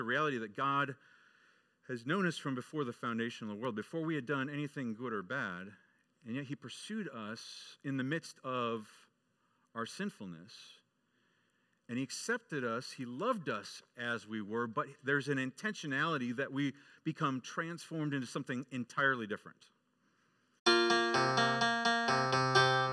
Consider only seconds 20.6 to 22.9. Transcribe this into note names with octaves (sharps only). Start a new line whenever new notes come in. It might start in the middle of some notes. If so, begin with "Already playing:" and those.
A#3 F4
A#3
C3
A#3
A#3
A#3
C3
C3
C3 G4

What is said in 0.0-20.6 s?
reality that God has known us from before the foundation of the world, before we had done anything good or bad, and yet He pursued us in the midst of our sinfulness and he accepted us. He loved us as we were, but there's an intentionality that we become transformed into something entirely different.